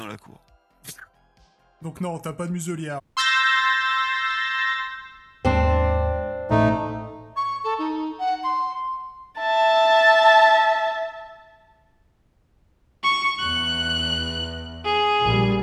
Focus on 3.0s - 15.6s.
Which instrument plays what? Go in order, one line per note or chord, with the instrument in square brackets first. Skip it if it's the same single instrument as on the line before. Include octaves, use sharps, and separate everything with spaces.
[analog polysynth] C6 E6 G6 A6 A#6
[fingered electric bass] D#2 G#2 G#3 [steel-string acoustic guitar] C4 D4
[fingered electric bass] A1 A2 [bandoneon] A3 D#4
[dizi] C#6
A4
D#4
F#5
C6
[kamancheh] E5 A5
[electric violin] C#6
[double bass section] E2 [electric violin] F#6
[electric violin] G#4
[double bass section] A#1 G3